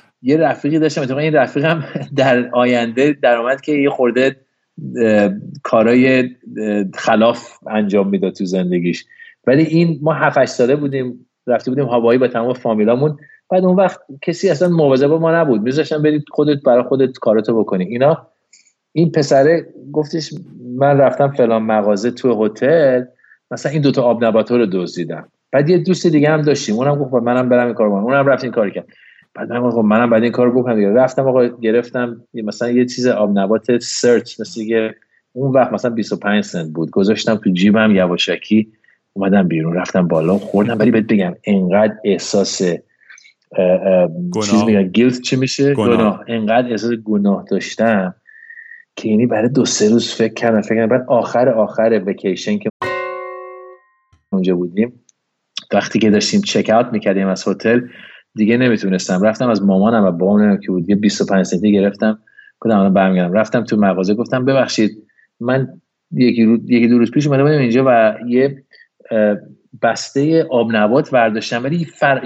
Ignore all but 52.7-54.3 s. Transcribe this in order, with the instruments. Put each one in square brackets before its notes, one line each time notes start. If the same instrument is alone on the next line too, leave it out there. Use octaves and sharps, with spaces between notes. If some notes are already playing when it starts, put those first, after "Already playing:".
[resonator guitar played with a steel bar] F#4 C5 C#5 [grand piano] C6 A#6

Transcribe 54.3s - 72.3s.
اونجا بودیم وقتی که داشتیم چک اوت می‌کردیم از هتل دیگه نمی‌تونستم. رفتم از مامانم و بابام که بود یه 25 سنتی گرفتم. گفتم الان برمیگردم. رفتم تو مغازه گفتم ببخشید من یکی, رو... یکی دو روز پیش اومده بودم اینجا و یه بسته آب نبات برداشتم ولی فر...